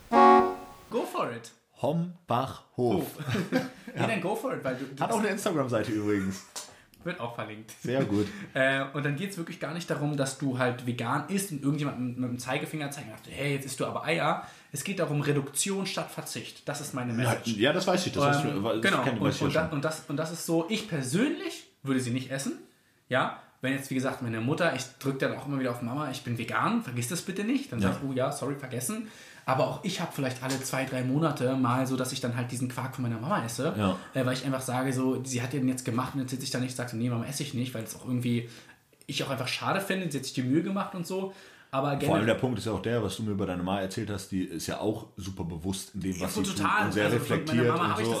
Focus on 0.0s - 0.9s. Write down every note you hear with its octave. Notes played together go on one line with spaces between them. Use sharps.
A#3 C#4 F#4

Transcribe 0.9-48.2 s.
Go for it. Hombachhof. ja. dann go for it, weil du, du Hat auch eine Instagram-Seite übrigens. Wird auch verlinkt. Sehr gut. Äh, und dann geht es wirklich gar nicht darum, dass du halt vegan isst und irgendjemand mit, mit dem Zeigefinger zeigt und sagt, hey, jetzt isst du aber Eier. Es geht darum, Reduktion statt Verzicht. Das ist meine Message. ja, das weiß ich. Das Ähm, das genau, das, und das ist so, ich persönlich würde sie nicht essen. Ja, wenn jetzt, wie gesagt, meine Mutter, ich drücke dann auch immer wieder auf Mama, ich bin vegan, vergiss das bitte nicht. Dann Ja. sagt, oh ja, sorry, vergessen. Aber auch ich habe vielleicht alle zwei, drei Monate mal so, dass ich dann halt diesen Quark von meiner Mama esse. Ja. Äh, weil ich einfach sage, so, sie hat den jetzt gemacht und jetzt sitze ich da nicht und sage, nee, Mama, esse ich nicht, weil es auch irgendwie, ich auch einfach schade finde, sie hat sich die Mühe gemacht und so. Aber Vor allem der Punkt ist ja auch der, was du mir über deine Mama erzählt hast, die ist ja auch super bewusst in dem, was Ja, sie total. tut und sehr Also reflektiert und so.